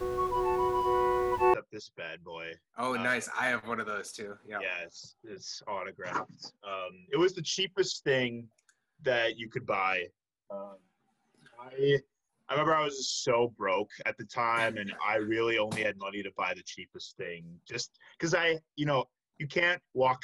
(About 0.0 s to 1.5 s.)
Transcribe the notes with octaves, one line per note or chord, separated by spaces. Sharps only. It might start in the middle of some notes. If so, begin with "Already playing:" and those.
Already playing: F#4 B4
C#6
F#4 B4 B5
A5
B5
B5
F#4 B4
B5
F#4 B4 A5